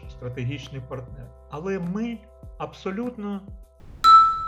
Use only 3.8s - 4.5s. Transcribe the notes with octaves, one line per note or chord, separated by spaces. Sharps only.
E6